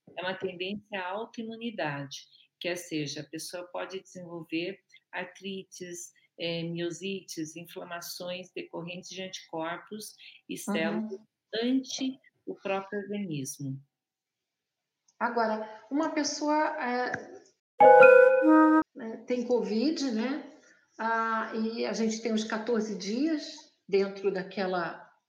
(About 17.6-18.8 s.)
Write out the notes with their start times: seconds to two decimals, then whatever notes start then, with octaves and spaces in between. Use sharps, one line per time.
17.80 B4 C5 D#5 G#5
18.00 C5 F6 D#7
18.43 D#4